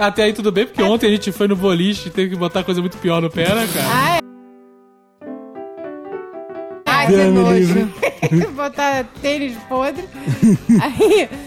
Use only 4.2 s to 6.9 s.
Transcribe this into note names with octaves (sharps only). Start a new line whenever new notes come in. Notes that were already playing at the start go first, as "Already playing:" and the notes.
Already playing: G3 B3
D4
A3 C4
E4 G4
E4
D4 F#4
G4
F#4 A4
E4 G4
F#4
E4 G4
F#4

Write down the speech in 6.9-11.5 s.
Ai, que Deus me nojo. botar tênis podre. Aí,